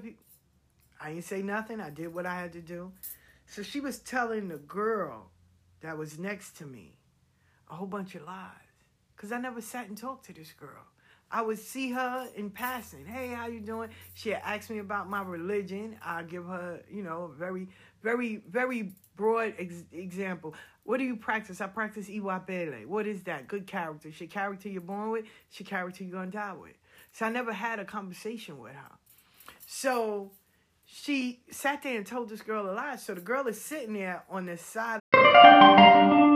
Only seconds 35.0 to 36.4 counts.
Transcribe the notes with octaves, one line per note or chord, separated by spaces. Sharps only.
C5
D5
F5
D4 D5 G5
G3 G5 C6
G3 F5 A#5
D4
D4